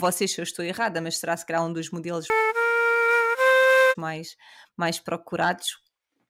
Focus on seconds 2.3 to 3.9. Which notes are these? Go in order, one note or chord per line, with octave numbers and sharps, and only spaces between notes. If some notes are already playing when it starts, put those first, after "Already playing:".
Already playing: A4
A#4
C5